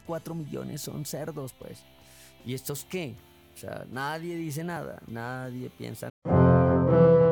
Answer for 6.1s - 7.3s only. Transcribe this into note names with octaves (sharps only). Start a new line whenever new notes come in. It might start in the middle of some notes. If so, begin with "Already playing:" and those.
F2 C3
E3